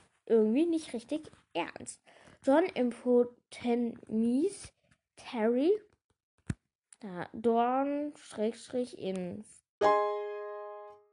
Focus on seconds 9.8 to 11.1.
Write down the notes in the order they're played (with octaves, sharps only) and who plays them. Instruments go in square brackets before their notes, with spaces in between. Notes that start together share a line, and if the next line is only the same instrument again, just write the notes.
[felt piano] G#4 D#5 G#5 C6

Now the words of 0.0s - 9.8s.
irgendwie nicht richtig ernst. John Impotent Terry, da Dorn, Schrägstrich in,